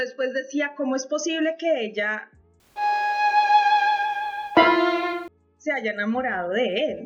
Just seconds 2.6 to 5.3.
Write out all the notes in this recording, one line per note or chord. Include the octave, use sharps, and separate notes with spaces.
G#5
E4 F4 F5 B5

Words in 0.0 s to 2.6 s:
después decía, ¿cómo es posible que ella